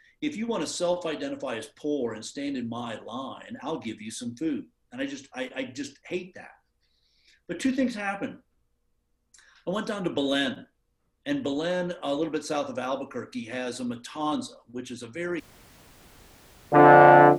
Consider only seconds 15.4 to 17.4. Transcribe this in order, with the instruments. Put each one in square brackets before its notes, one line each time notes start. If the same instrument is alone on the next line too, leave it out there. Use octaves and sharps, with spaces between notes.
[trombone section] F2 D3